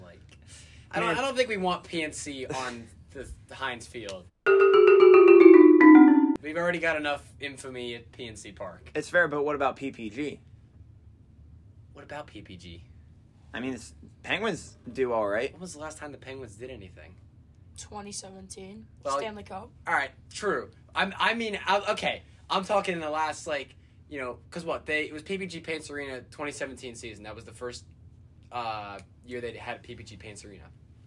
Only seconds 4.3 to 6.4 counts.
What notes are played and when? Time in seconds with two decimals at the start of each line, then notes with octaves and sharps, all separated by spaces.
4.46 G4 A4
4.60 G4 A4
4.74 F#4 G#4
4.87 G4 A4
5.00 F#4 G#4
5.14 F4 G4
5.28 F4 G4
5.40 E4 F#4
5.54 D#4 F4
5.80 C#4 D#4
5.95 C4 D4
6.08 C#4